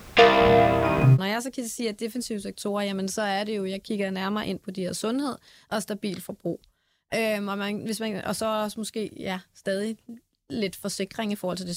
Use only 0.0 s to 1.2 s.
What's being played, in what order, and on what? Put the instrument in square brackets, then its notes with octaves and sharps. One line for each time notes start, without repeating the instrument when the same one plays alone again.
[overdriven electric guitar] C2 [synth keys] A#4 F5 A6
[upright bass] E2 A#2
[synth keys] D#3 D#7
[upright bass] C3 C4